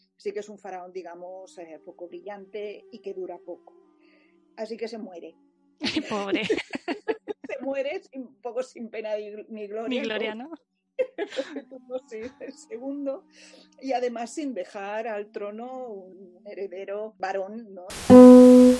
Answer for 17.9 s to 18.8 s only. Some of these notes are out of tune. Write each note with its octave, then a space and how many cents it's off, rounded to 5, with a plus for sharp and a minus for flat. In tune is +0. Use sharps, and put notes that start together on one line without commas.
B3 +25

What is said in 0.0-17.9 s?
Sí que es un faraón, digamos, eh, poco brillante y que dura poco. Así que se muere. Pobre. se muere un poco sin pena ni gloria. Ni gloria, ¿no? El segundo, y además sin dejar al trono un heredero varón ¿no?